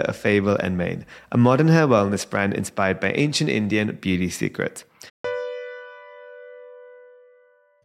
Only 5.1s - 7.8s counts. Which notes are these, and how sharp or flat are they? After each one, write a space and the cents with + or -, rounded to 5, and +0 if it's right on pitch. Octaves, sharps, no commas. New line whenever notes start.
B4 +0 D5 -10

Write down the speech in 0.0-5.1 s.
of Fable and Mane, a modern hair wellness brand inspired by ancient Indian beauty secrets.